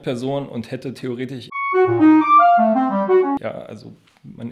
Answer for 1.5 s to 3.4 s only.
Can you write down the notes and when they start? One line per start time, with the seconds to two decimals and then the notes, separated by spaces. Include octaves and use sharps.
1.52 C#6
1.74 F#4
1.86 A#2
1.99 D#4
2.21 D6
2.39 F5
2.58 A3
2.74 C4
2.90 G3
3.09 F#4
3.22 C#4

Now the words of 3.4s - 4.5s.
ja, also man